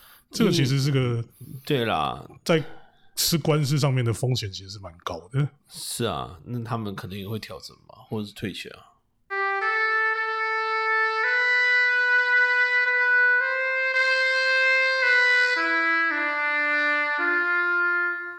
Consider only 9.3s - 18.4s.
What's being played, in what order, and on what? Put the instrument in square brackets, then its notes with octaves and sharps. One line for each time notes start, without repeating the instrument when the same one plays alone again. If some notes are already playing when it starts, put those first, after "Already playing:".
Already playing: [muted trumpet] G4
A4
A4
B4
B4
C5
C5
B4
E4
D4
F4